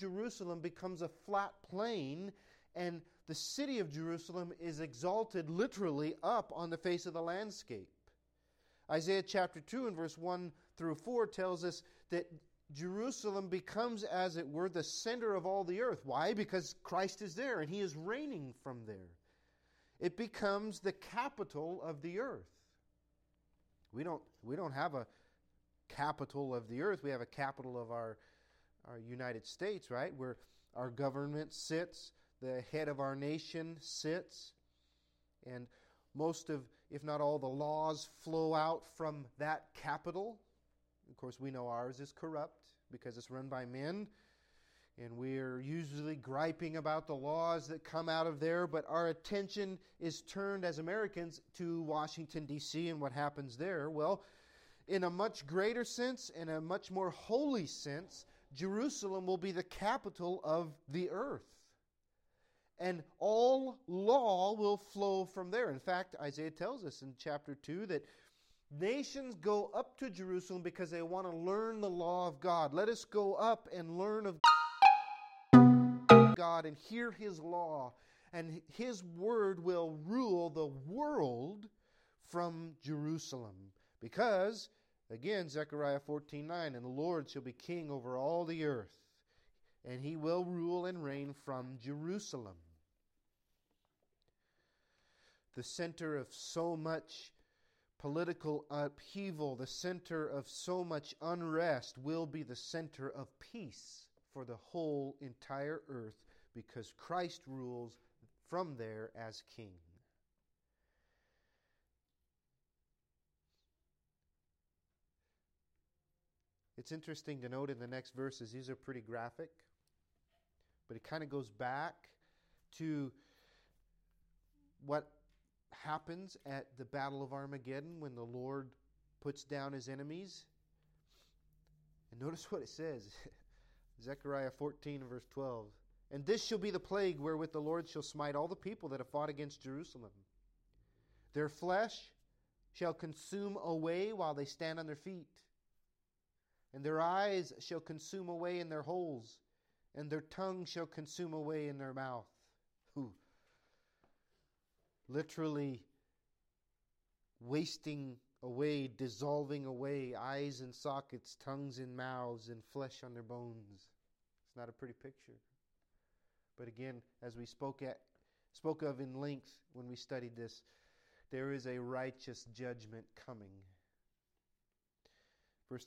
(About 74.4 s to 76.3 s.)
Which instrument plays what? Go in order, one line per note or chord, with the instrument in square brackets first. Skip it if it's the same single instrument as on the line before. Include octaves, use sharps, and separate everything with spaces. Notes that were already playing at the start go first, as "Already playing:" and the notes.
[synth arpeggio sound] A#5 D#6 F6
G5 G#5
C3 B3
C3 A3 A#4 E5 G#5 D#6